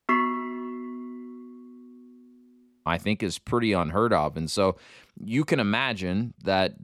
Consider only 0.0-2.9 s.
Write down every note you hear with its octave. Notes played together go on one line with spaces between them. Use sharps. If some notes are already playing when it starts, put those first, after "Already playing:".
B3 F#4 C#6 B6 C7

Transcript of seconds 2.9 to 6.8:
I think is pretty unheard of. And so you can imagine that